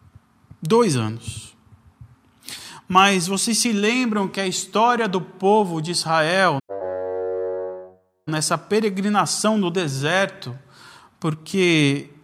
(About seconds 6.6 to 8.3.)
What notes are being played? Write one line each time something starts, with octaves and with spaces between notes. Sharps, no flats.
G2
F#2